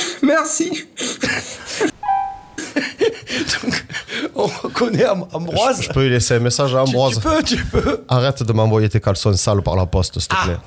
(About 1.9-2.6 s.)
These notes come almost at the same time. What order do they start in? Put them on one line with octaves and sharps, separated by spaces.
G#5 B5 G5